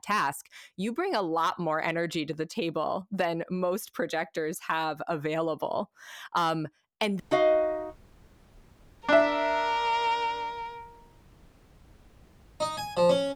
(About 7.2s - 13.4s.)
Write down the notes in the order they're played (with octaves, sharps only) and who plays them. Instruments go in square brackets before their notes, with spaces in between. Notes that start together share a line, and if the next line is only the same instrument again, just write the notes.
[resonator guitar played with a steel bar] D#4 F#4 D#5 F5
[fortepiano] D4 E5 [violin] A#4
[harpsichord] D#4
G#5
F3
C#4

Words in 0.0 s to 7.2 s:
task. You bring a lot more energy to the table than most projectors have available. Um, and